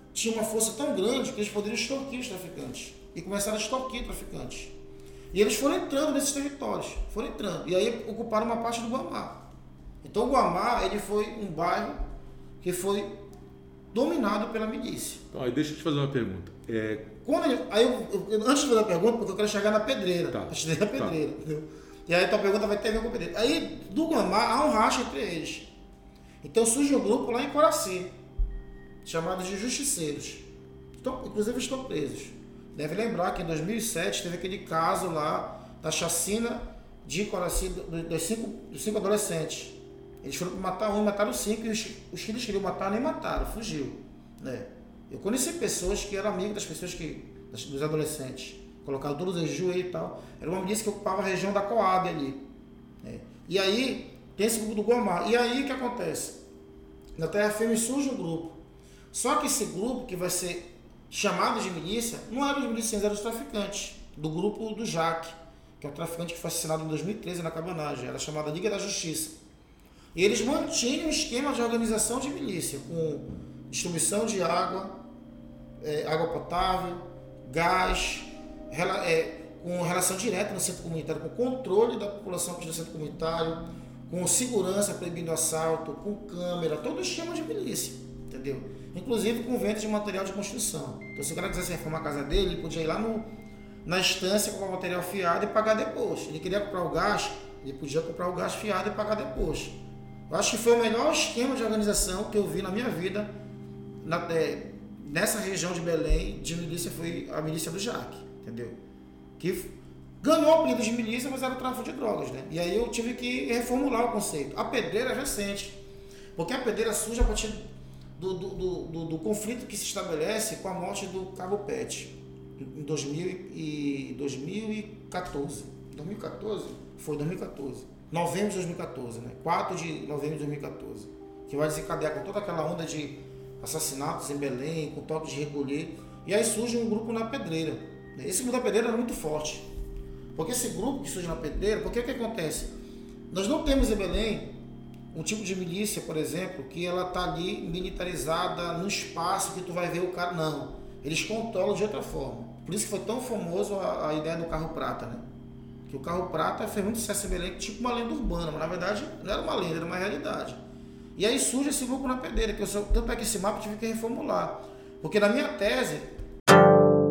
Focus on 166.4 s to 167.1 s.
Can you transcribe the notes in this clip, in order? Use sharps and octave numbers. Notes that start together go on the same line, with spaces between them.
G2 D3 F3 G3 G4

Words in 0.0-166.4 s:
tinham uma força tão grande que eles poderiam extorquir os traficantes. E começaram a extorquir traficantes. E eles foram entrando nesses territórios, foram entrando. E aí ocuparam uma parte do Guamá. Então o Guamá ele foi um bairro que foi dominado pela milícia. Então, aí deixa eu te fazer uma pergunta. É... Quando ele, aí eu, eu, antes de fazer a pergunta, porque eu quero chegar na pedreira. Tá. A pedreira, tá. entendeu? E aí a tua pergunta vai ter a ver com o pedreiro. Aí, do Guamá, há um racha entre eles. Então surge um grupo lá em Coraci, chamado de Justiceiros. Estão, inclusive estão presos. Deve lembrar que em 2007 teve aquele caso lá da chacina de Coraci dos cinco, dos cinco adolescentes. Eles foram matar um, mataram cinco, e os, os que eles queriam matar nem mataram, fugiu. Né? Eu conheci pessoas que eram amigos das pessoas que, dos adolescentes colocaram todos os joelhos e tal. Era uma milícia que ocupava a região da Coab ali. Né? E aí, tem esse grupo do Gomar. E aí o que acontece? Na Terra Firme surge um grupo. Só que esse grupo, que vai ser chamado de milícia, não eram os milicianos, eram os traficantes. Do grupo do Jaque, que é o traficante que foi assassinado em 2013 na cabanagem. Era chamada Liga da Justiça. E eles mantinham um esquema de organização de milícia, com distribuição de água, é, água potável, gás, é, com relação direta no centro comunitário, com controle da população que no centro comunitário, com segurança proibindo assalto, com câmera, todo o esquema de milícia, entendeu? Inclusive com venda de material de construção. Então, se o cara quisesse reformar a casa dele, ele podia ir lá no, na estância comprar material fiado e pagar depois. Ele queria comprar o gás, ele podia comprar o gás fiado e pagar depois. Eu acho que foi o melhor esquema de organização que eu vi na minha vida na, é, nessa região de Belém de milícia foi a milícia do Jaque entendeu? Que ganhou o apelido de milícia, mas era o tráfico de drogas, né? E aí eu tive que reformular o conceito. A pedreira é recente, porque a pedreira surge a partir do, do, do, do, conflito que se estabelece com a morte do Cabo Pet em 2000 e 2014. 2014? Foi 2014. Novembro de 2014, né? 4 de novembro de 2014. Que vai desencadear com toda aquela onda de assassinatos em Belém, com toque de recolher. E aí surge um grupo na pedreira. Esse grupo da pedreira era muito forte. Porque esse grupo que surge na pedreira, porque o que acontece? Nós não temos em Belém um tipo de milícia, por exemplo, que ela está ali militarizada no espaço que tu vai ver o cara. Não. Eles controlam de outra forma. Por isso que foi tão famoso a, a ideia do carro prata, né? Que o carro prata fez muito sucesso em tipo uma lenda urbana, mas na verdade não era uma lenda, era uma realidade. E aí surge esse grupo na pedreira, que eu só, tanto é que esse mapa eu tive que reformular. Porque na minha tese,